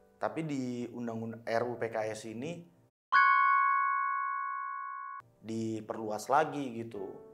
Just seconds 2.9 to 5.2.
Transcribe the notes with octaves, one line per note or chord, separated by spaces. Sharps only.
C6 C#6 F#6 G#6 C#7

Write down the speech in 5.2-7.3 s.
diperluas lagi gitu.